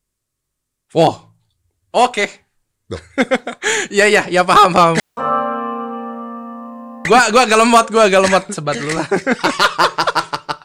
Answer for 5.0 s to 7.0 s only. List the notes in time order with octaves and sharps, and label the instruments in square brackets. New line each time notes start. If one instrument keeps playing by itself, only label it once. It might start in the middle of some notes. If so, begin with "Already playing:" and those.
[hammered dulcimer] A#3 C4 D5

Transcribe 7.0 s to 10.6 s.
Gua gua agak lemot, gua agak lemot sebat dulu lah.